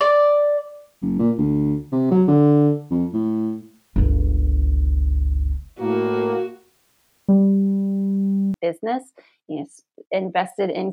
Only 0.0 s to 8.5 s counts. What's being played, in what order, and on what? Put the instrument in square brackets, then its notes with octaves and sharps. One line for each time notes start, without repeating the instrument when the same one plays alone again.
[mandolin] D5
[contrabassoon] F#1
A#2
D2
C3
F#3
D3
F2
A2
[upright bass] G1 C#2
[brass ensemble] A2 A#3 [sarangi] F#4
[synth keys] G3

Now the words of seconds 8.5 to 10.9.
business, you know, invested in